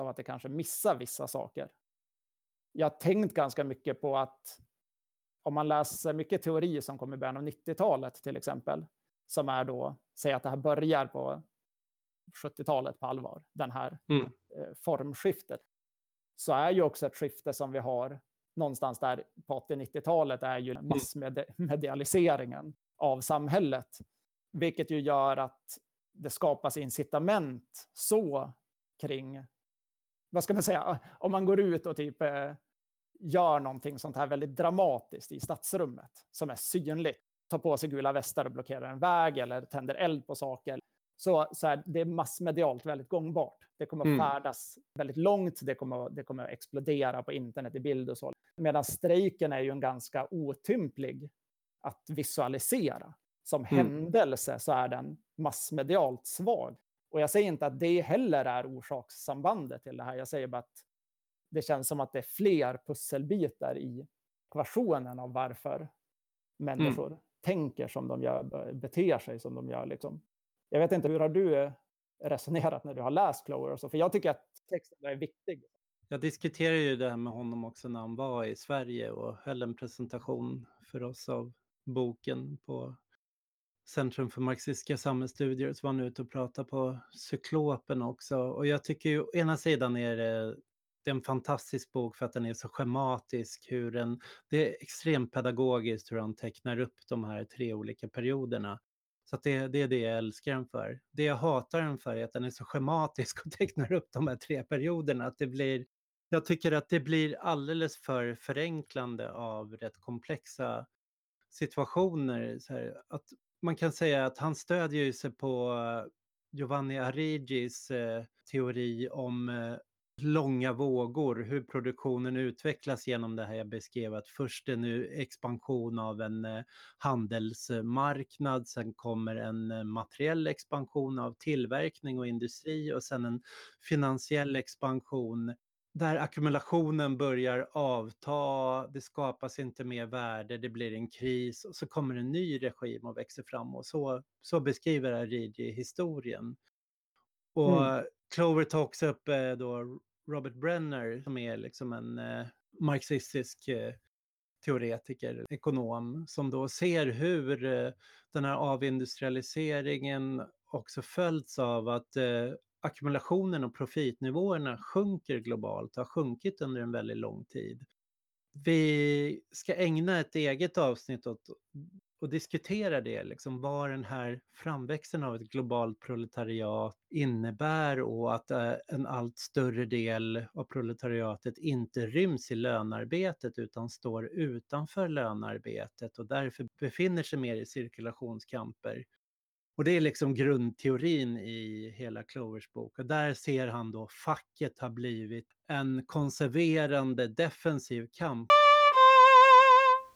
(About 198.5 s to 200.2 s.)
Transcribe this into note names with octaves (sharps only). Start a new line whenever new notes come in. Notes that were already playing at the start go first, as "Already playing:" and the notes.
Already playing: D5
C5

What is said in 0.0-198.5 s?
av att det kanske missar vissa saker. Jag har tänkt ganska mycket på att om man läser mycket teori som kom i början av 90-talet till exempel, som är då, säg att det här börjar på 70-talet på allvar, den här mm. Eh, formskiftet, så är ju också ett skifte som vi har någonstans där på 80-90-talet är ju mm. massmedialiseringen av samhället, vilket ju gör att det skapas incitament så kring, vad ska man säga, om man går ut och typ eh, gör någonting sånt här väldigt dramatiskt i stadsrummet som är synligt, tar på sig gula västar och blockerar en väg eller tänder eld på saker, så, så här, det är massmedialt väldigt gångbart. Det kommer att mm. färdas väldigt långt, det kommer, det kommer att explodera på internet i bild och så. Medan strejken är ju en ganska otymplig att visualisera. Som mm. händelse så är den massmedialt svag. Och jag säger inte att det heller är orsakssambandet till det här. Jag säger bara att det känns som att det är fler pusselbitar i ekvationen av varför människor mm. tänker som de gör, beter sig som de gör. Liksom. Jag vet inte, hur har du eh, resonerat när du har läst Clover? Och så? För jag tycker att texten är viktig. Jag diskuterade ju det här med honom också när han var i Sverige och höll en presentation för oss av boken på Centrum för marxistiska samhällsstudier. Så var han ute och pratade på Cyklopen också. Och jag tycker ju, å ena sidan är det, det är en fantastisk bok för att den är så schematisk. Hur den, det är extremt pedagogiskt hur han tecknar upp de här tre olika perioderna. Så det, det, är det jag älskar den för. Det jag hatar den för är att den är så schematisk och tecknar upp de här tre perioderna. Att det blir, jag tycker att det blir alldeles för förenklande av rätt komplexa situationer. Här, att man kan säga att han stödjer sig på eh, Giovanni Arrigis eh, teori om eh, långa vågor, hur produktionen utvecklas genom det här jag beskrev, att först är nu expansion av en eh, handelsmarknad, sen kommer en eh, materiell expansion av tillverkning och industri och sen en finansiell expansion där ackumulationen börjar avta, det skapas inte mer värde, det blir en kris och så kommer en ny regim och växer fram och så, så beskriver Arigi historien. Och mm. Clover tar också upp eh, då Robert Brenner som är liksom en eh, marxistisk eh, teoretiker, ekonom, som då ser hur den här avindustrialiseringen också följts av att ackumulationen och profitnivåerna sjunker globalt, har sjunkit under en väldigt lång tid. Vi ska ägna ett eget avsnitt åt och diskutera det, liksom, vad den här framväxten av ett globalt proletariat innebär och att eh, en allt större del av proletariatet inte ryms i lönarbetet utan står utanför lönarbetet och därför befinner sig mer i cirkulationskamper. Och det är liksom grundteorin i hela Clovers bok. Och där ser han då facket har blivit en konserverande defensiv kamp.